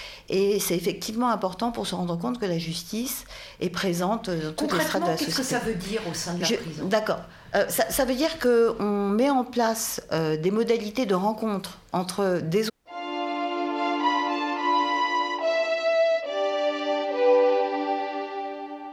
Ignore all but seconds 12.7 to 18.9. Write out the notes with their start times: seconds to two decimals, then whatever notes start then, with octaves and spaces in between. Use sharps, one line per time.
12.90 D4 F4 A4 F5
13.74 F5
14.03 B5
14.31 A5
14.59 B5
15.43 E5
16.27 D4 G4 D5
17.12 B4